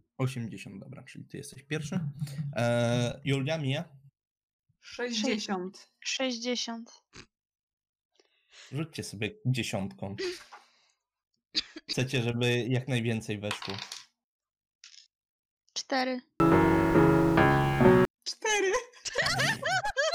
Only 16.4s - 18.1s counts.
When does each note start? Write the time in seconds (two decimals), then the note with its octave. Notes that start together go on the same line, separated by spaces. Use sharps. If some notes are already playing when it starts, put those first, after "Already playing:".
Already playing: C#3 E3 E6
16.51 F#2
16.95 C#3 E3
17.37 C#2
17.80 B2 F#3